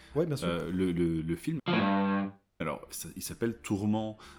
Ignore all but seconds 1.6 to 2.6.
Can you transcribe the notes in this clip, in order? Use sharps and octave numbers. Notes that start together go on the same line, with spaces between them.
F3
A2
G2